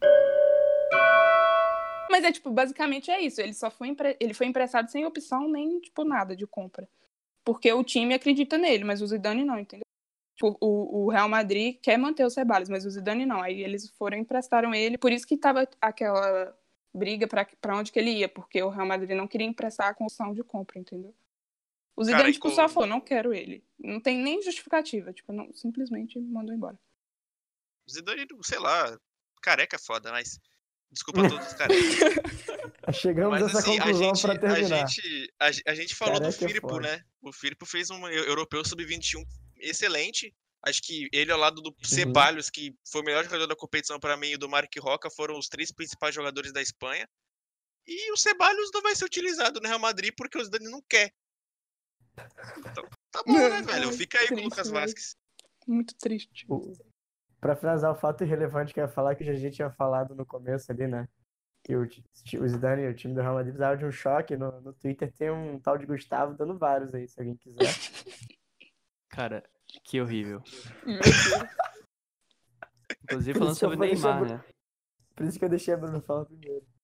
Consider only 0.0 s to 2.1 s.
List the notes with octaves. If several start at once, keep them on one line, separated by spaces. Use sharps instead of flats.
C#5 D5
E5 C#6 F#6 D7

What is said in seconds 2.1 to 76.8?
Mas é, tipo, basicamente é isso. Ele só foi, empre... ele foi emprestado sem opção nem, tipo, nada de compra. Porque o time acredita nele, mas o Zidane não, entendeu? Tipo, o, o Real Madrid quer manter o Ceballos, mas o Zidane não. Aí eles foram e emprestaram ele. Por isso que tava aquela briga pra, pra onde que ele ia. Porque o Real Madrid não queria emprestar com opção de compra, entendeu? O Zidane, Cara, e tipo, com- só falou, não quero ele. Não tem nem justificativa. Tipo, não, simplesmente mandou embora. O Zidane, sei lá, careca é foda, mas. Desculpa a todos os carecas. Chegamos Mas a essa assim, a conclusão gente, pra a terminar. gente, a, a gente falou Careca do é Firpo, foda. né? O Firpo fez um eu- europeu sub-21 excelente. Acho que ele ao lado do Uhum. Ceballos, que foi o melhor jogador da competição pra mim, e do Mark Roca, foram os três principais jogadores da Espanha. E o Ceballos não vai ser utilizado no Real Madrid porque o Zidane não quer. Então, tá bom, né, velho? Fica aí com o triste, Lucas velho. Vasquez. Muito triste. Pra finalizar, o fato irrelevante que eu ia falar, que a gente tinha falado no começo ali, né? Que o, o Zidane e o time do Real Madrid precisavam de um choque. No, no Twitter tem um tal de Gustavo dando vários aí, se alguém quiser. Cara, que horrível. Inclusive falando eu sobre o deixar Neymar, Bru- né? Por isso que eu deixei a Bruno falar primeiro.